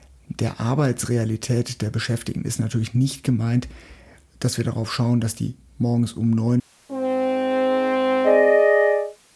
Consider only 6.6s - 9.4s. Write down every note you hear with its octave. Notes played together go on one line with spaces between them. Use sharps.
G#2 C4
G#4 D5 D#5